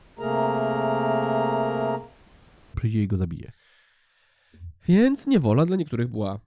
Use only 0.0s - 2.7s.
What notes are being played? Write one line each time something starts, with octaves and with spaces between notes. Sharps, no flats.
C3 A3 A#3 G#4 A#4 A#5